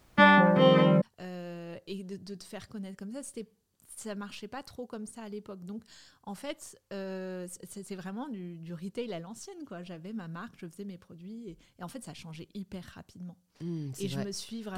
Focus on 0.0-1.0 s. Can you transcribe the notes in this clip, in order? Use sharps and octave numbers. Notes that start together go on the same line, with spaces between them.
G3 D4
F3
D#3 C4
F3
G3
G3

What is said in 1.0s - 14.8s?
euh, et de, de, te faire connaître comme ça. C'était ça marchait pas trop comme ça à l'époque. Donc, en fait, euh, c'est vraiment du, retail à l'ancienne, quoi. J'avais ma marque, je faisais mes produits, et, en fait, ça a changé hyper rapidement. Mmh, et je me suis vraiment.